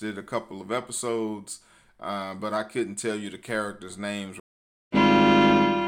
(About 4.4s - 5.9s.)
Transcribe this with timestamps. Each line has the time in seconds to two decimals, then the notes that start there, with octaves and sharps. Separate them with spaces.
4.94 G#1 G3 F4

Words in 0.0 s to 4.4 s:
it a couple of episodes, uh, but I couldn't tell you the characters' names